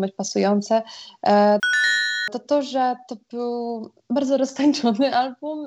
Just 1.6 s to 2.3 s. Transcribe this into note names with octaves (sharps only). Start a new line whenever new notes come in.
F#6
A6
A#6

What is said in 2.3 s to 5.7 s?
to to, że to był bardzo roztańczony album,